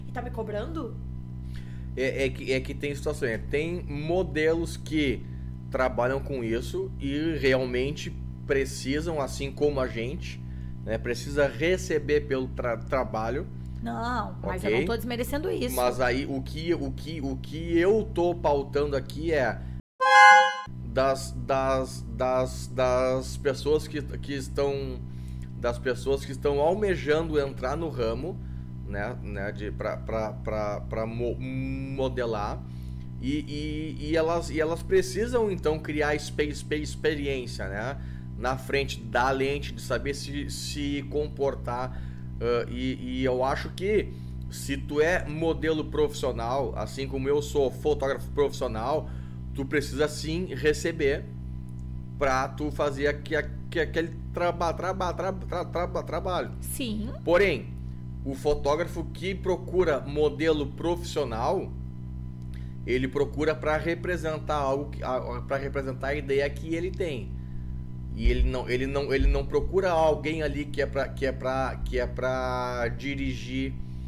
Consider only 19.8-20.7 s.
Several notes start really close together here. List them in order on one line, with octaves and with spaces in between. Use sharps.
C5 G#5 C6 F#6